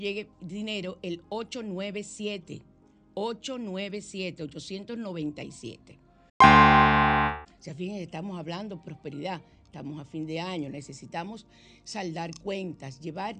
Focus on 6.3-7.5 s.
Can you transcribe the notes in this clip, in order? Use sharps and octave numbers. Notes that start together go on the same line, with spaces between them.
D2 G5 C6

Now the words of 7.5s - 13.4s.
sea, fíjense, estamos hablando prosperidad, estamos a fin de año, necesitamos saldar cuentas, llevar